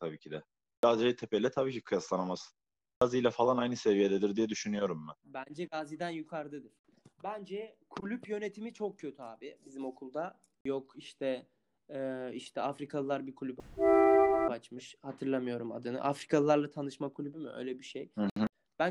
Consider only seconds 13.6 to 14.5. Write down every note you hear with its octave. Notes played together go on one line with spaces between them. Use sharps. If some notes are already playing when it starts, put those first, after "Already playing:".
E4 G4 E5
E4 G4 E5